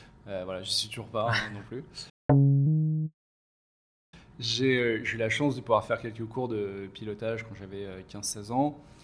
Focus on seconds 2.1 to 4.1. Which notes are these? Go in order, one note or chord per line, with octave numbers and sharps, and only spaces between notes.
C#3
D#3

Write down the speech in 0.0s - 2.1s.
voilà, j'y suis toujours pas hein, non plus.